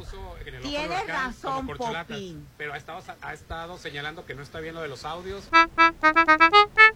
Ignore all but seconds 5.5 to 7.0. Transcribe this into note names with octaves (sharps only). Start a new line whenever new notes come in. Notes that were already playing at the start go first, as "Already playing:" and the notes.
E4
E4
D#4
E4
D#4
E4
G#4
A4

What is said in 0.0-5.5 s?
Ojo Tienes razón, Popín. Pero ha estado, ha estado señalando que no está bien lo de los audios.